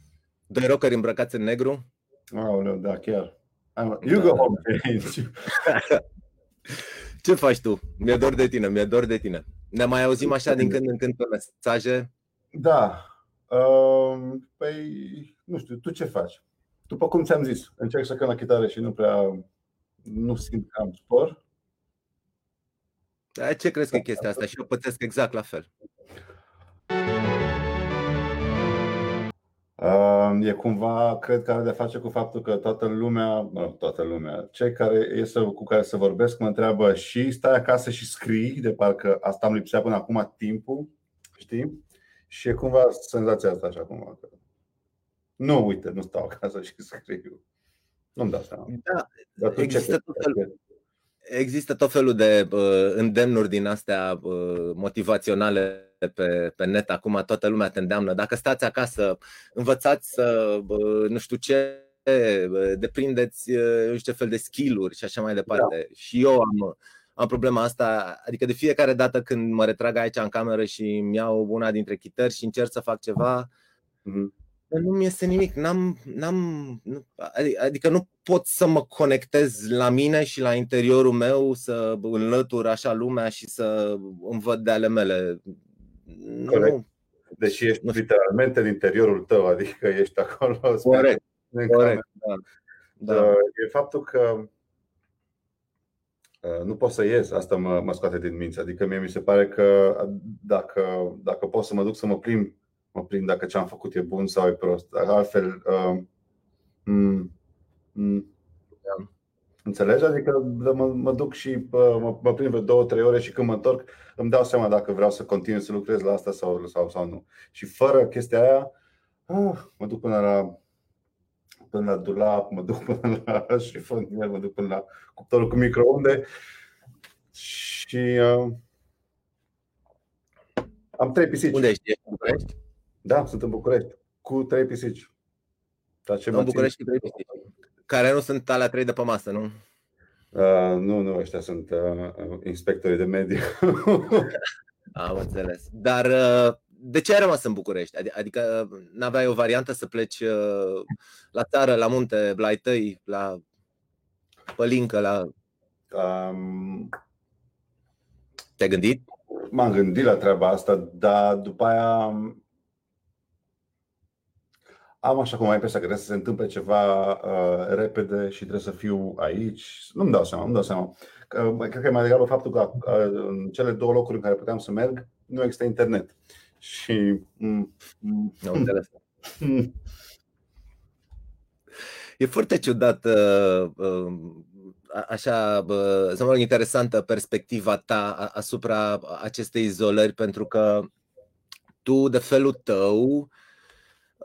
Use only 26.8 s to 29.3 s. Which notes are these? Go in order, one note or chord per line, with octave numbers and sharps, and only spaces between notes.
F#3 F#4 A4
A2 A4 C#5
F#3 G#4 B4
D2 A4 C#5
D2
A4 C#5
F#3
D3 B4 D5
D2
A4 C#5
D2
A2 D5
C#5
F3 B4 D5
A2
F3
A2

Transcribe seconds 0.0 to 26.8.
Doi rockeri îmbrăcați în negru. Aoleu, da, chiar. You go home, Ce faci tu? Mi-e dor de tine, mi-e dor de tine. Ne mai auzim așa din când în când pe mesaje? Da. Uh, păi, nu știu, tu ce faci? După cum ți-am zis, încerc să cânt la chitară și nu prea nu simt că am spor. Ce crezi că e chestia asta? Și eu pățesc exact la fel.